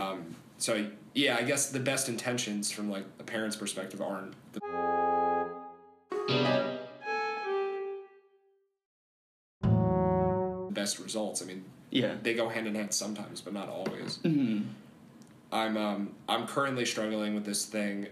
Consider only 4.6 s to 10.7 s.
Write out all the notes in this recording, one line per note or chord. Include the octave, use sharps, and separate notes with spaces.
F2 G#4 G#5
F#4 G#4
C3 G3 B3 D4
C#5 D#5 E5 G#5
A4 G#5
G4
E2 A2 E3 F#3 G#3 C4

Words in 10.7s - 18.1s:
best results. I mean, Yeah. they go hand in hand sometimes, but not always. hmm I'm um I'm currently struggling with this thing.